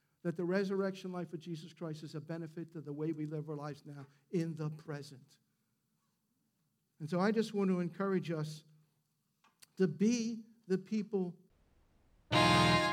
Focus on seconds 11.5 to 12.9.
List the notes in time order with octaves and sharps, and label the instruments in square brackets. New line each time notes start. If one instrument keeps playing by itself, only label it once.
[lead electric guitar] B1 E2 [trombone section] D#4 [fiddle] F4 G#5